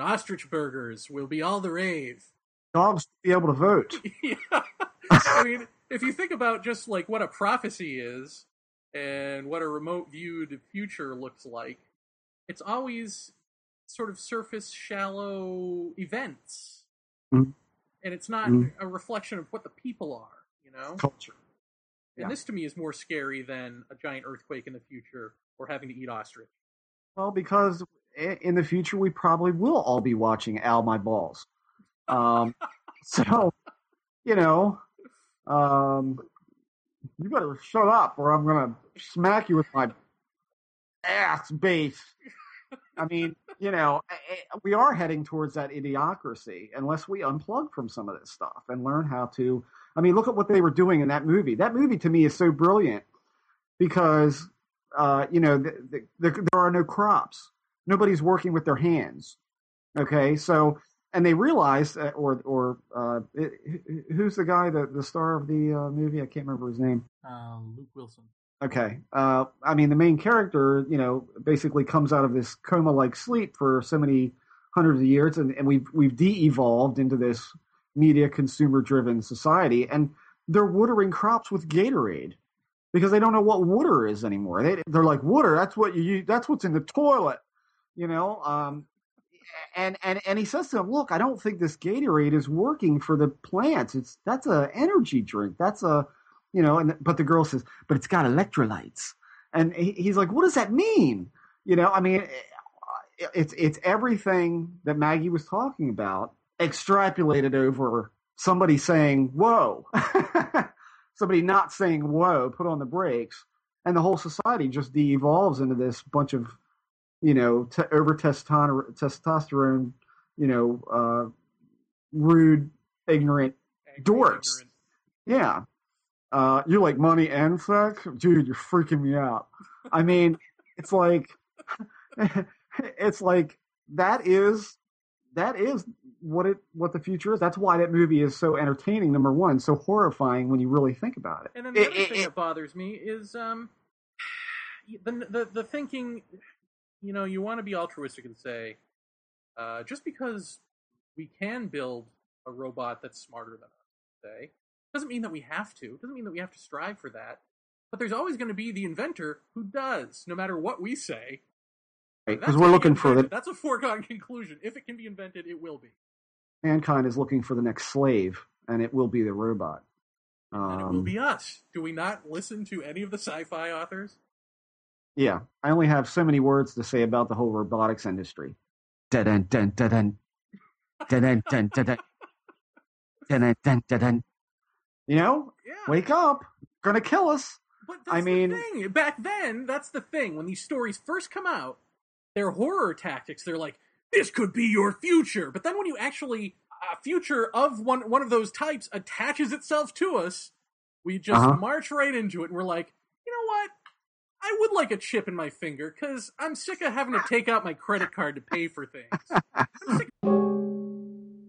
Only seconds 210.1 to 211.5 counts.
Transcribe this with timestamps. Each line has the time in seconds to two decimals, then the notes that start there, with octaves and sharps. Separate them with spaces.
210.23 G#3 G4 C#5